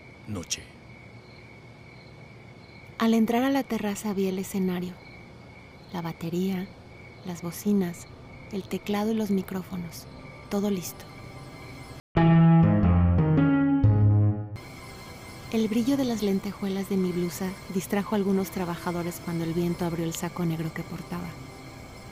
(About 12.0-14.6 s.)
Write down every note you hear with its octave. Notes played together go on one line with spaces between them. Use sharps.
E3
G#2
F2
D#3
C#4
G#2